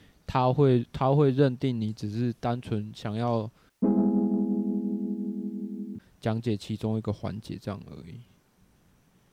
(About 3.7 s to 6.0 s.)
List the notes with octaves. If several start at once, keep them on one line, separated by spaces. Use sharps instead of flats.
G3 G#3 B3 C4 E4 G#4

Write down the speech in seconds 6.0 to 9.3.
讲解其中一个环节这样而已。